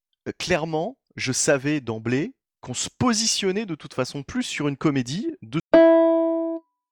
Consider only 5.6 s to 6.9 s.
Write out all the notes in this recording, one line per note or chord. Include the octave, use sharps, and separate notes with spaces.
E4